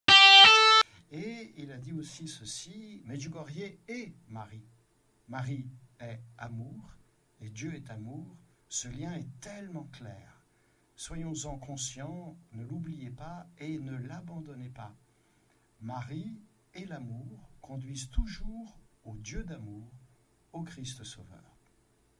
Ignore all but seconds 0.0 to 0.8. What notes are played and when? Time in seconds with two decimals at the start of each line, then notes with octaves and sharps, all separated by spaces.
0.09 G4
0.44 A4